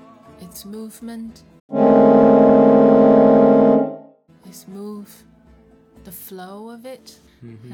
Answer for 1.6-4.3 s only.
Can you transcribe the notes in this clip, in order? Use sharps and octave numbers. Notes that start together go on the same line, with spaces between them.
D#3 G#3 A3 C4 C#4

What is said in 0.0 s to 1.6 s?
its movement,